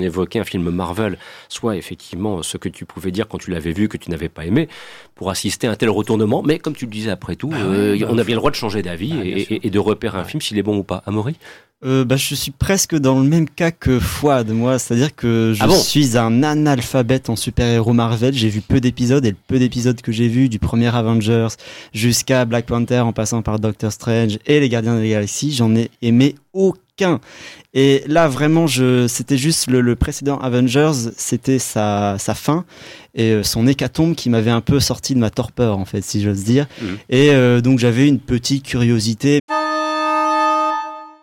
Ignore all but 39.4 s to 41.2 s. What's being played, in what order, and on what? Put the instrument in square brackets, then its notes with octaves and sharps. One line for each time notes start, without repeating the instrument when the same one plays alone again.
[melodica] D#4 A5